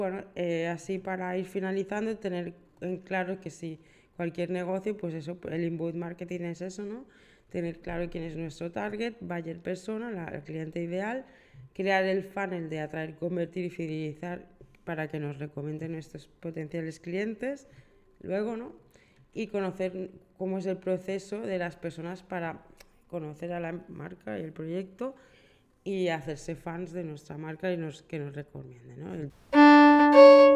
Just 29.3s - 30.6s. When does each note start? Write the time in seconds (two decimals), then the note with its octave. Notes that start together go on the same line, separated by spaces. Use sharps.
29.54 D4
30.14 C#5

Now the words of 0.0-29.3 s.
bueno, eh, así para ir finalizando, tener en claro que si cualquier negocio, pues eso, el inbound marketing es eso, ¿no? Tener claro quién es nuestro target, buyer persona, la, el cliente ideal, crear el funnel de atraer, convertir y fidelizar para que nos recomienden nuestros potenciales clientes, luego, ¿no? Y conocer cómo es el proceso de las personas para conocer a la marca y el proyecto y hacerse fans de nuestra marca y nos, que nos recomienden, ¿no? El